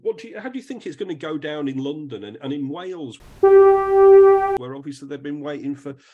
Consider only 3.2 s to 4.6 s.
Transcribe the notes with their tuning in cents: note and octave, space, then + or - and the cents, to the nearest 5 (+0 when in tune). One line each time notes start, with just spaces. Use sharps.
G4 -10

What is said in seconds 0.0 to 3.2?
What do you? How do you think it's going to go down in London and, and in Wales,